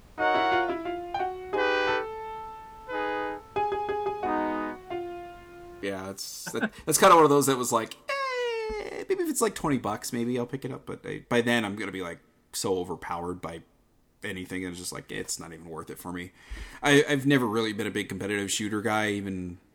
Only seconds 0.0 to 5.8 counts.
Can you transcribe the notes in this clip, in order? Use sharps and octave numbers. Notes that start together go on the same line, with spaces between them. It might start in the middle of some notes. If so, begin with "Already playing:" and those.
D#4 F#4 A#4 C#5 D#5 F#5
E4 E5
F4 F5
E4 E5
F4 F5
G5
F#4 F#5
D#4 G4 G#4 B4 G#5
A4 A5
D#4 G#4 B4
G#4 G#5
G#4 G#5
G#4 G#5
G#4 G#5
G#3 B3 D#4 F#4 F#5
F4 F5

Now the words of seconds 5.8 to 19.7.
yeah, it's that, that's kind of one of those that was like, eh, maybe if it's like twenty bucks, maybe I'll pick it up. But I, by then, I'm gonna be like so overpowered by anything, and it's just like it's not even worth it for me. I, I've never really been a big competitive shooter guy. Even